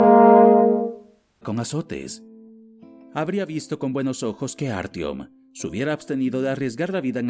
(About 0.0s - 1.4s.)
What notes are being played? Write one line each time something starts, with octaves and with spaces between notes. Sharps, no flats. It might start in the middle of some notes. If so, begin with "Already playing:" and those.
Already playing: G#3 A#3